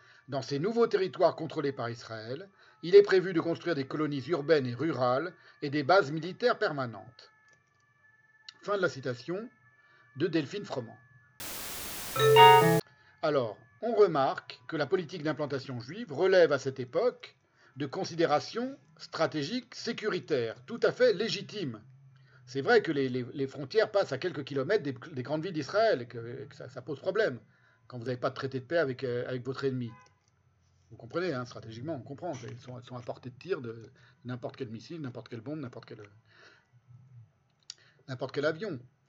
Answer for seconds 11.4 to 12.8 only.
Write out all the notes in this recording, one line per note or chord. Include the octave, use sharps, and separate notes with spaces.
C3 A4
G#4 F#5 A#5
E3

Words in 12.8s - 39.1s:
Alors, on remarque que la politique d'implantation juive relève à cette époque de considérations stratégiques sécuritaires, tout à fait légitimes. C'est vrai que les, frontières passent à quelques kilomètres des, grandes villes d'Israël et que, ça, pose problème quand vous n'avez pas de traité de paix avec, euh, votre ennemi. Vous comprenez, hein, stratégiquement, on comprend. Elles sont, sont, à portée de tir de n'importe quel missile, n'importe quelle bombe, n'importe quel, n'importe quel avion.